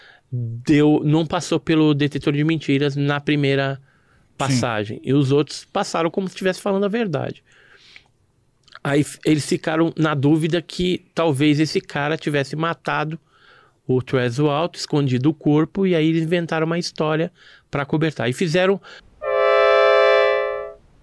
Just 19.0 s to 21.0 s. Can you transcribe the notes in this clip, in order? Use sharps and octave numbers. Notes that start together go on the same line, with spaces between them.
G#4 C5 D5 E5